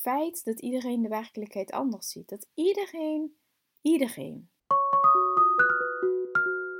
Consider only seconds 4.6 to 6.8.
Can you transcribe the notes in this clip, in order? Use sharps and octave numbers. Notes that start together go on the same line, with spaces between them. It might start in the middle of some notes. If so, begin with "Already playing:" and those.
C#5 C#6
C#5 C#6
D#6
F#4
F4 D#6
B4 F#6
F6
B4
F#4
F#4
F6
F#4